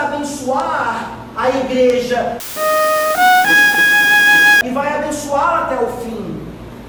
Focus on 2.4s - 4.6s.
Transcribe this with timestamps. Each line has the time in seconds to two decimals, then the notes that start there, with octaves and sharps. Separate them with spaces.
2.58 D#5
3.17 F#5
3.47 G#5
3.76 G#5